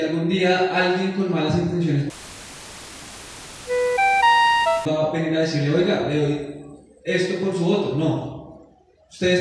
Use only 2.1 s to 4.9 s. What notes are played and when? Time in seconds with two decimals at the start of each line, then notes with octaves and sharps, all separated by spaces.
3.68 B4
3.98 G5
4.22 A#5
4.66 E5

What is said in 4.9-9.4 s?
va a venir a decirle, oiga, le doy esto por su voto. No. Ustedes